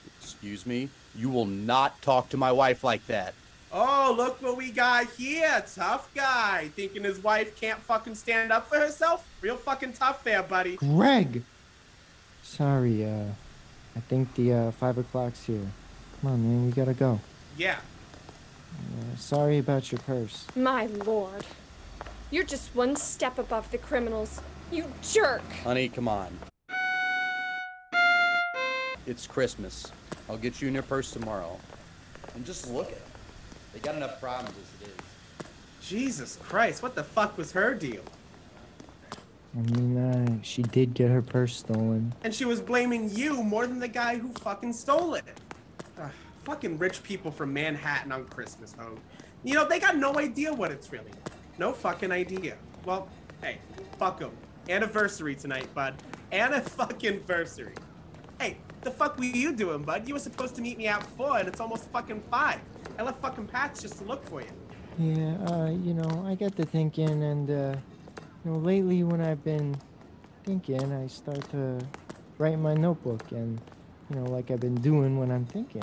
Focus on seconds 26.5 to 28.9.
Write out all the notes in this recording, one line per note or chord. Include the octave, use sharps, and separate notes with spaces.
F#5
F5
C5